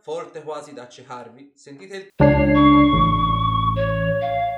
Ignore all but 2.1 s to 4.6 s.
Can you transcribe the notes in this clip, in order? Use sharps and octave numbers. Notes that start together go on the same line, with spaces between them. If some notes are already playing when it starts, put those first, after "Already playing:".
C#2 D4 C#5 C7
C#6
A1
C#5
F5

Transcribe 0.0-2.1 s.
forte quasi da accecarvi, sentite il